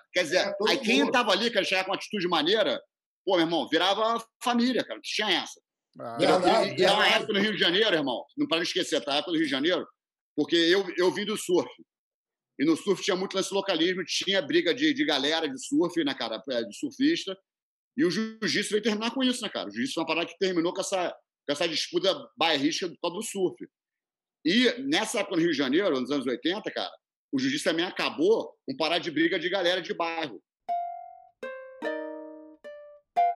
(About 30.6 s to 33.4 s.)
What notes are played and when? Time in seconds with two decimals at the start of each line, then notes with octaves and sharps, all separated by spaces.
30.69 F5 F#5
31.43 C5 C#5
31.82 D#4 A#4 D5 D#5
32.64 D5
33.16 B4 F5 G5